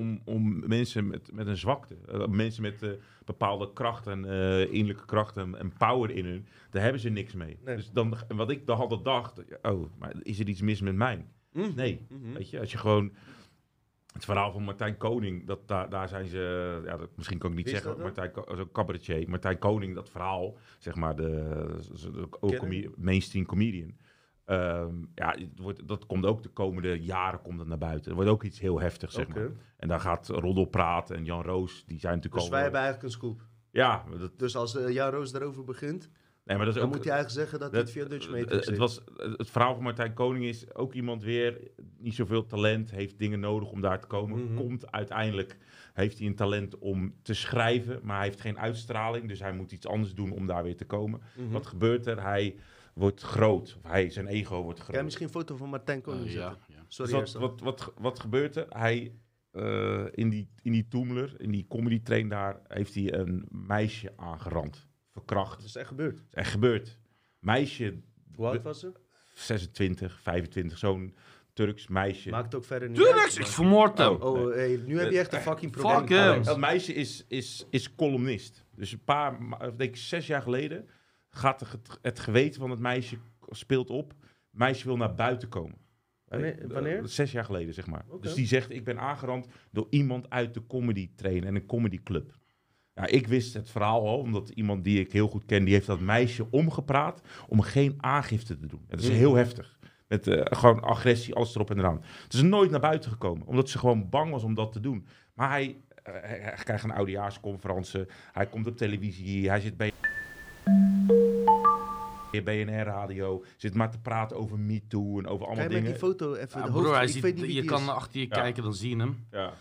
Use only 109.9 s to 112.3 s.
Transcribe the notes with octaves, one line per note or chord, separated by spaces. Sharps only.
A6
G3
A#4
A5
D6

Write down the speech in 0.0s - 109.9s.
om, om mensen met, met een zwakte, eh, mensen met eh, bepaalde krachten, innerlijke krachten en power in hun, daar hebben ze niks mee. Nee. Dus dan, wat ik dan altijd dacht, oh, maar is er iets mis met mij? Mhm. Nee, Mhm. weet je, als je gewoon... Het verhaal van Martijn Koning, dat, daar, daar zijn ze... Ja, dat, misschien kan ik niet zeggen, dat? Martijn, zo'n cabaretier. Martijn Koning, dat verhaal, zeg maar, de, ook mainstream comedian. Ehm, ja, wordt, dat komt ook de komende jaren komt het naar buiten. Het wordt ook iets heel heftigs, zeg maar. En daar gaat Roddel praten en Jan Roos, die zijn natuurlijk Dus al... wij hebben eigenlijk een scoop. Ja, dat, Dus als uh, Jan Roos daarover begint, nee, maar dat is dan ook... moet hij eigenlijk zeggen dat, hij het via Dutch het, Matrix het, was, het verhaal van Martijn Koning is ook iemand weer, niet zoveel talent, heeft dingen nodig om daar te komen. Mhm. Komt uiteindelijk, heeft hij een talent om te schrijven, maar hij heeft geen uitstraling. Dus hij moet iets anders doen om daar weer te komen. Mhm. Wat gebeurt er? Hij wordt groot. Of hij, zijn ego wordt Kan groot. je misschien een foto van Martijn Koning Eh, zetten? ja, ja. Sorry, Dus wat, wat, wat gebeurt er? Hij, eh, in, die, in die Toemler, in die comedy train daar, heeft hij een meisje aangerand. Verkracht. Dat is echt gebeurd. Dat is echt gebeurd. Meisje, Hoe oud was ze? 26, 25, zo'n Turks meisje. Maakt ook verder niet uit, ik vermoord hem. Oh. Oh, hey, nu heb je echt een fucking probleem. Fuck. Dat meisje is, is, is columnist. Dus een paar, denk ik zes jaar geleden, gaat het, het geweten van het meisje speelt op. Het meisje wil naar buiten komen. Wanneer- Eh, wanneer? Zes jaar geleden, zeg maar. Dus die zegt, ik ben aangerand door iemand uit de comedy train en een comedyclub. Ja, ik wist het verhaal al, omdat iemand die ik heel goed ken, die heeft dat meisje omgepraat om geen aangifte te doen. Het is Mm. heel heftig. Met eh, gewoon agressie, alles erop en eraan. Het is nooit naar buiten gekomen, omdat ze gewoon bang was om dat te doen. Maar hij, eh, hij, hij krijgt een oudejaarsconferentie, hij komt op televisie, hij zit bij